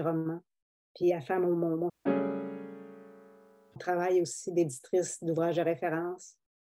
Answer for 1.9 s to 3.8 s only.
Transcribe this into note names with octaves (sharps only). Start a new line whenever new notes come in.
C#3 F#3 G3 A3 C#4 G#4